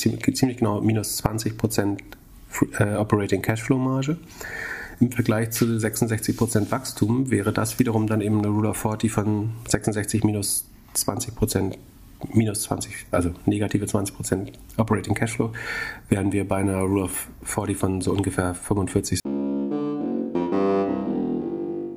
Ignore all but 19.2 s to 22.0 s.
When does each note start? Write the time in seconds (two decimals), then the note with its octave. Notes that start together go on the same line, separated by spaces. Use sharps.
19.25 C#2
19.71 D3
19.99 F#1
20.35 F2
20.52 G2
20.88 C2
21.05 E1
21.39 G1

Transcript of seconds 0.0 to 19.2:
ziemlich, ziemlich genau minus 20 Prozent äh, Operating Cashflow Marge. Im Vergleich zu 66 Prozent Wachstum wäre das wiederum dann eben eine Rule of 40 von 66 minus 20 Prozent minus 20, also negative 20 Prozent Operating Cashflow, wären wir bei einer Rule of 40 von so ungefähr 45,